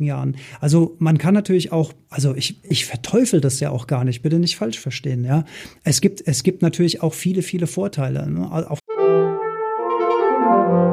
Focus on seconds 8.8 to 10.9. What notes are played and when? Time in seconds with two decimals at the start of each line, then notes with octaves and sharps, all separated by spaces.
8.89 A4
8.95 E3 G4
9.17 A4
9.37 A4
9.58 A4
9.78 F4 A#4
9.89 A#4
9.99 F4 A4
10.09 A#4
10.20 G4 A4
10.30 C4
10.41 A#3 F4
10.50 G3
10.60 G2 F3